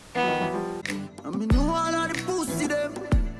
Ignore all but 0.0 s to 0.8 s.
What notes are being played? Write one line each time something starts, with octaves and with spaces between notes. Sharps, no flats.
E3 B3
F#3
D#3 F3
E3 F#3
F3 G3